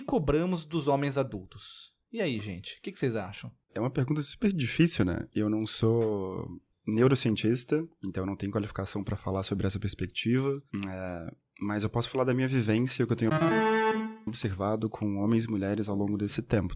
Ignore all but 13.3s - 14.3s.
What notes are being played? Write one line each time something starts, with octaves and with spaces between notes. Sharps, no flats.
D#3
E3
A3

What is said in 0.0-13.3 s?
cobramos dos homens adultos? E aí, gente, o que, que vocês acham? É uma pergunta super difícil, né? Eu não sou neurocientista, então eu não tenho qualificação para falar sobre essa perspectiva. É, mas eu posso falar da minha vivência, o que eu tenho